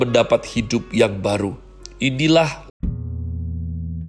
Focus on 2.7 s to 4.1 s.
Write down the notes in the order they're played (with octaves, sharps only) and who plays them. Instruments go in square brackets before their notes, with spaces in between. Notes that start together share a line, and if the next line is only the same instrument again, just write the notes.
[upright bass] E2 A#2